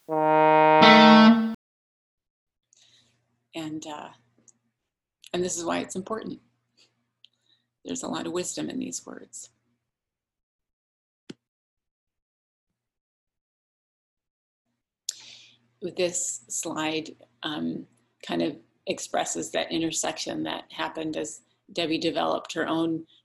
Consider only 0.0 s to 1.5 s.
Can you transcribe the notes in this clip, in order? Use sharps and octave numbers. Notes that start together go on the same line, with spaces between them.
D#3
A3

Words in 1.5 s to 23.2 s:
And uh, and this is why it's important. There's a lot of wisdom in these words. This slide um, kind of expresses that intersection that happened as Debbie developed her own